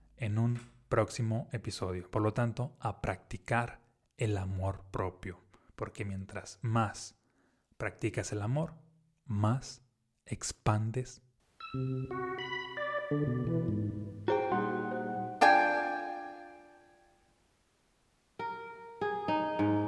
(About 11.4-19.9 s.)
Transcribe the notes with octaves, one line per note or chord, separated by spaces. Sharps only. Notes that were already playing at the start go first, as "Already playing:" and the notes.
E6
C3
F#4
B5
D5
D3
B2
E3
G#2
E4 F#4 G#4 C5 G5
A#2 G3 D#4 F#4 F#5
C5
D4 F4 G5 G#5
A#4
G#4
D#4
G#2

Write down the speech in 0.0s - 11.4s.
en un próximo episodio. Por lo tanto, a practicar el amor propio. Porque mientras más practicas el amor, más expandes